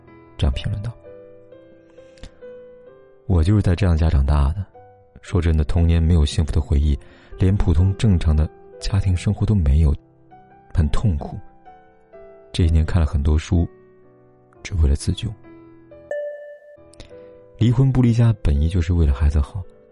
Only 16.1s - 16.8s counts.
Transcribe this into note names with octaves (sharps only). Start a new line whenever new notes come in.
D5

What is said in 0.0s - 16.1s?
这样评论道：“我就是在这样家长大的。说真的，童年没有幸福的回忆。”连普通正常的家庭生活都没有，很痛苦。这些年看了很多书，只为了自救。